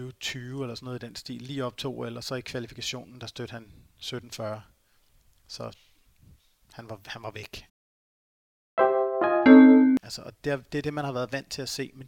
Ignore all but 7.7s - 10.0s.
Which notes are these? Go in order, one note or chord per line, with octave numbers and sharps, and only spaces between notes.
G4 C5 E5
F4 D#5 G#5
C4 C#4 D#4 A4